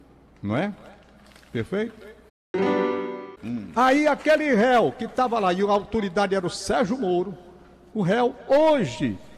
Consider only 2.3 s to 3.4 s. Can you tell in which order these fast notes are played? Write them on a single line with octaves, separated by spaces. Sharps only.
F#3 G3 B3 D4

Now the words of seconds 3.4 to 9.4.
Aí aquele réu que estava lá e a autoridade era o Sérgio Moro, o réu hoje